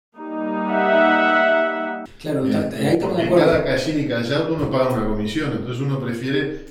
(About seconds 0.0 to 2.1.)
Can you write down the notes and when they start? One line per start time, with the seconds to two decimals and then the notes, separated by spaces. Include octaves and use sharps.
0.17 G3 A#3 D#4
0.71 E5 F#5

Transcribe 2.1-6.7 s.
Claro, Eh, ahí porque cada casín y auto uno paga una comisión, entonces uno prefiere